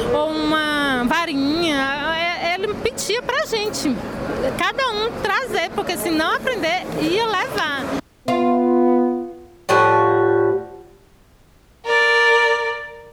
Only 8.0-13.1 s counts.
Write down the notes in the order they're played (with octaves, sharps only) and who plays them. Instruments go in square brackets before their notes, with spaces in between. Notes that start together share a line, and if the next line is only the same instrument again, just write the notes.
[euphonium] B3 [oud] F4
[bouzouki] A2 F3 G3 F#4
[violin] A#4 D5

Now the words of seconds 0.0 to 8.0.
ou uma varinha. Ele pedia pra gente, cada um trazer, porque se não aprender, ia levar,